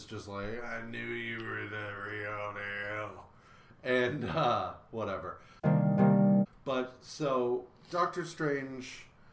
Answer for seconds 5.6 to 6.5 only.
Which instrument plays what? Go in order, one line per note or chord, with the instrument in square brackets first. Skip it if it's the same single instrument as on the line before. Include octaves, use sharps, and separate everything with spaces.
[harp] C3 D#3 G3 A#3 D4
C3 D#3 G3 A#3 D4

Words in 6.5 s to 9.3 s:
But so Doctor Strange